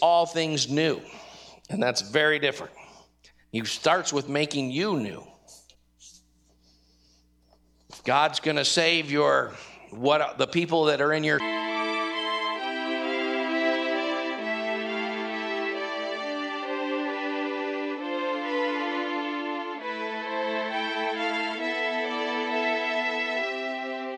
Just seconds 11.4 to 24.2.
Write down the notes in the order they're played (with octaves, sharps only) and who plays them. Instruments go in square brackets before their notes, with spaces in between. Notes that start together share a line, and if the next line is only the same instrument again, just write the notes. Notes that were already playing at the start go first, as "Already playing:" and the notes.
Already playing: [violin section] A3 E4 A4 C6
D6
C6
C4 E4 G4 G5
F5
E5
D5
A3 E4 G4 E5
F5
E5
D5
D4 G4
C5
B4
D4 F4 A4 C5
B4
A3 E4 A4 B4
C5
G5
F5
B3 E4 A4 E5
D5
E5
C4 G4